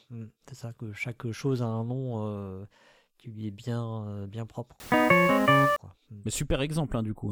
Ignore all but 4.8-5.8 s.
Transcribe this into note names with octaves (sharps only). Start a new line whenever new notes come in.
B3 D#4
F3 C#5
G#3 C4
C#3 D5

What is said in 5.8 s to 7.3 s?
Quoi. Mm. Mais super exemple, hein, du coup.